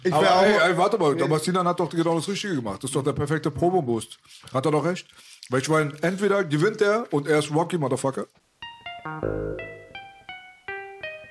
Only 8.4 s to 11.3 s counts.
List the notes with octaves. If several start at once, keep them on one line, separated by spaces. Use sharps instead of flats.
A#5
F5
D#3
G#1
E5
G5
F#5
G4
D#5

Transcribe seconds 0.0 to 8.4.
Ich Aber auch, ey, ey, warte mal, aber Sinan hat doch genau das Richtige gemacht. Das ist doch der perfekte Promo-Boost. Hat er doch recht? Weil ich meine, entweder gewinnt er und er ist Rocky Motherfucker.